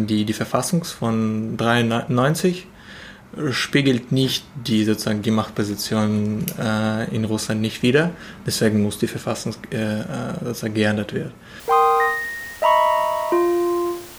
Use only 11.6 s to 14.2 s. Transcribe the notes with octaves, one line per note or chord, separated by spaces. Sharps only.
A#4 G5 C6 D#6
A#6
D#5 E5 A#5 B5 C#6
F4